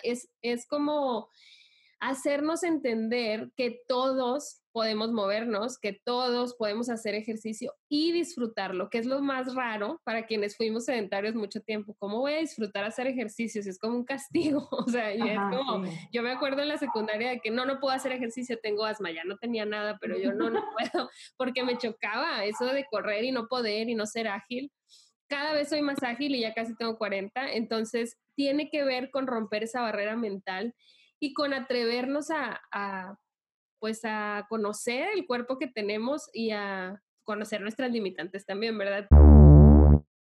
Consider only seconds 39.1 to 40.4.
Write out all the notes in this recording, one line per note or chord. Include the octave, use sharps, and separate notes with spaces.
D2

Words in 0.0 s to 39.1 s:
Es, es como hacernos entender que todos podemos movernos, que todos podemos hacer ejercicio y disfrutarlo, que es lo más raro para quienes fuimos sedentarios mucho tiempo. ¿Cómo voy a disfrutar hacer ejercicio? Si es como un castigo, o sea, es como, yo me acuerdo en la secundaria de que no, no puedo hacer ejercicio, tengo asma, ya no tenía nada, pero yo no, no puedo, porque me chocaba eso de correr y no poder y no ser ágil. Cada vez soy más ágil y ya casi tengo 40, entonces tiene que ver con romper esa barrera mental y con atrevernos a, a pues a conocer el cuerpo que tenemos y a conocer nuestras limitantes también, ¿verdad?